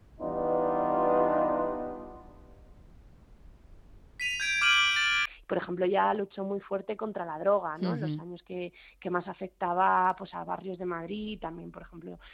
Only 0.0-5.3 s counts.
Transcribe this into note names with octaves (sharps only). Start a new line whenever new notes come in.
E3 G3 B3 D4 D#4 F4
B6 D#7 F7
G6 G#6 D7
D6 F6 G6 D7 D#7 F#7
A6